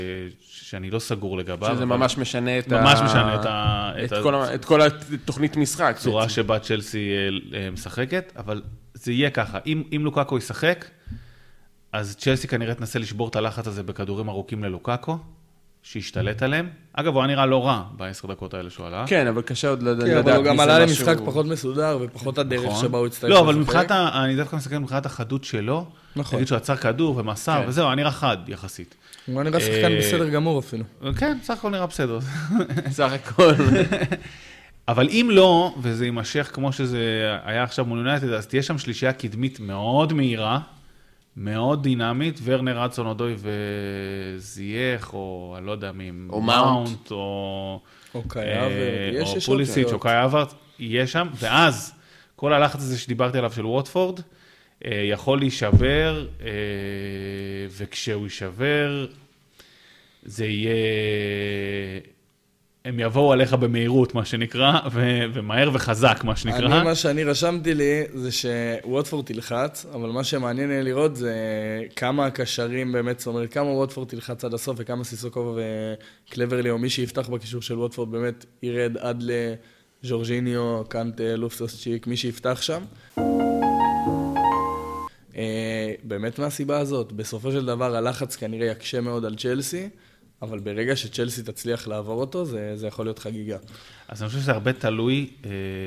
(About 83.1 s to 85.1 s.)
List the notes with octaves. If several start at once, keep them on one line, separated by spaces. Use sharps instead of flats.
D#2 D#3 A#3 C#4 F5
F5
G#5
A#5
G#5
D#2 D#3 A#3 C#4
G#5
A#5
C6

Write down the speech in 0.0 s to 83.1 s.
שאני לא סגור לגביו. שזה אבל ממש משנה את ה... ממש משנה את ה- את את ה- כל ה- את כל התוכנית משחק. הצורה בעצם. שבה צ'לסי אה, אה, משחקת, אבל זה יהיה ככה, אם, אם לוקאקו ישחק, אז צ'לסי כנראה תנסה לשבור את הלחץ הזה בכדורים ארוכים ללוקאקו, שישתלט עליהם. אגב, הוא היה נראה לא רע בעשר דקות האלה שהוא עלה. כן, אבל קשה עוד לדעת כן, אבל הוא גם מי זה עלה משהו- למשחק פחות מסודר, ופחות הדרך נכון. שבה הוא הצטרך לא, אבל. מבחינת, ה- אני דווקא מסתכל מבחינת החדות שלו, נכון. נגיד שהוא עצר כדור ומסר, כן. וזהו, היה נראה חד יחסית. הוא נראה שחקן אה, בסדר גמור אפילו. כן, בסך הכל נראה בסדר. סך הכל. אבל אם לא, וזה יימשך כמו שזה היה עכשיו מול יונייטד, אז תהיה שם שלישייה קדמית מאוד מהירה, מאוד דינמית, ורנר אדסון אודוי וזייח, או אני לא יודע מי, או מאונט. או... או קאי אה, או פוליסיץ'. או קאי אברט, יהיה שם, ואז כל הלחץ הזה שדיברתי עליו של ווטפורד, אה, יכול להישבר, אה, וכשהוא יישבר, זה יהיה... הם יבואו עליך במהירות, מה שנקרא, ו- ומהר וחזק, מה שנקרא. אני, מה שאני רשמתי לי, זה שווטפורד תלחץ, אבל מה שמעניין יהיה לראות זה כמה הקשרים באמת, זאת אומרת, כמה ווטפורד תלחץ עד הסוף, וכמה סיסוקוב וקלברלי, או מי שיפתח בקישור של ווטפורד, באמת ירד עד לג'ורג'יניו, קאנטה, לופטוס-צ'יק, מי שיפתח שם.